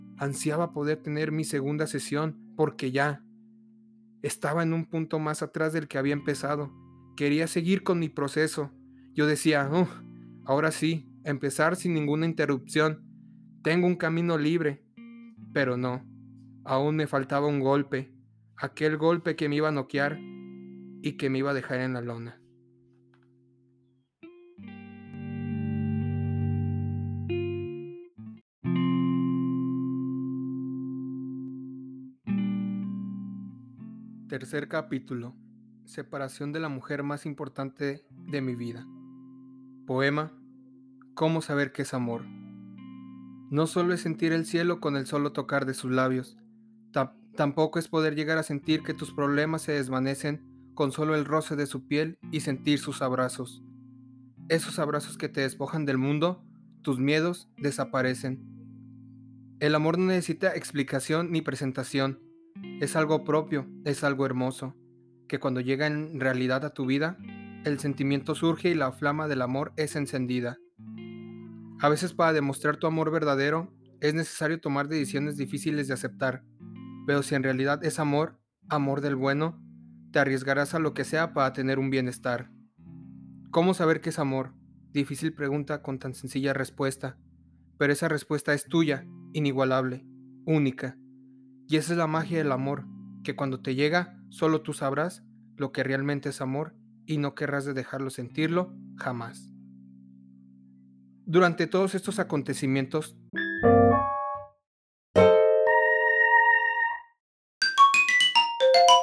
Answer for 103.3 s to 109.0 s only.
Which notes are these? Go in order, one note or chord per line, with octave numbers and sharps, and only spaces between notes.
G3 E4 G#6 A6
A#1 G2 A#3 C4 D5 A6
D5 G#5 C#6
A4 C5 D#5
A#5
G6
C#6
D#7
B6
F#7
A#5
C5
F5
B5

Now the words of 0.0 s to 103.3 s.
ansiaba poder tener mi segunda sesión, porque ya estaba en un punto más atrás del que había empezado. Quería seguir con mi proceso. Yo decía, ahora sí, empezar sin ninguna interrupción. Tengo un camino libre. Pero no, aún me faltaba un golpe, aquel golpe que me iba a noquear y que me iba a dejar en la lona. Tercer capítulo. Separación de la mujer más importante de mi vida. Poema. ¿Cómo saber qué es amor? No solo es sentir el cielo con el solo tocar de sus labios, tampoco es poder llegar a sentir que tus problemas se desvanecen con solo el roce de su piel y sentir sus abrazos. Esos abrazos que te despojan del mundo, tus miedos desaparecen. El amor no necesita explicación ni presentación. Es algo propio, es algo hermoso, que cuando llega en realidad a tu vida, el sentimiento surge y la flama del amor es encendida. A veces para demostrar tu amor verdadero, es necesario tomar decisiones difíciles de aceptar, pero si en realidad es amor, amor del bueno, te arriesgarás a lo que sea para tener un bienestar. ¿Cómo saber qué es amor? Difícil pregunta con tan sencilla respuesta, pero esa respuesta es tuya, inigualable, única. Y esa es la magia del amor, que cuando te llega, solo tú sabrás lo que realmente es amor y no querrás de dejarlo sentirlo jamás. Durante todos estos acontecimientos,